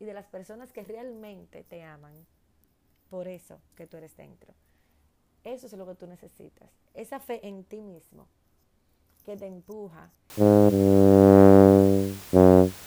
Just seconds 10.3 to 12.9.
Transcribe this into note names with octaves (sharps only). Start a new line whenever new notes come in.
G#2
G2
F#2